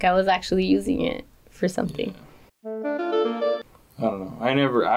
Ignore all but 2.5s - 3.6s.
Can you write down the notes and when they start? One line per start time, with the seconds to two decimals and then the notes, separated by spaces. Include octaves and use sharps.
2.65 A3
2.84 D4
2.99 F4
3.12 A4
3.25 A#3
3.42 D5